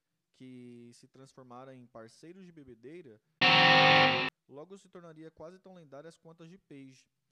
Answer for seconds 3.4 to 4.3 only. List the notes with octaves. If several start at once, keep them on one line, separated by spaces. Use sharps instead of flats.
C4 F#4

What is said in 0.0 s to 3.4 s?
que se transformara em parceiros de bebedeira,